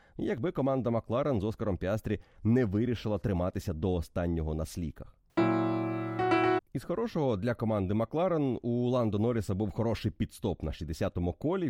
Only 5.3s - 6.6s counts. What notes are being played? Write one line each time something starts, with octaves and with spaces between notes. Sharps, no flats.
A#2 F#3 E4
F#4
E4
F#4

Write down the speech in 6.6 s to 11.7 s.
Із хорошого для команди Макларен у Ландо Норріса був хороший підстоп на 60-му колі.